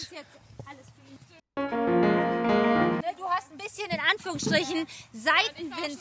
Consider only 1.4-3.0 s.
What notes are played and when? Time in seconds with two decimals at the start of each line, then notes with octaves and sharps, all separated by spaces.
1.57 C#4
1.72 A#3
1.87 F3
2.03 G#3
2.18 A#3
2.44 A#3
2.49 G#3
2.64 A#3
2.75 D#3
2.79 F3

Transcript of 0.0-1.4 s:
ist jetzt alles für ihn.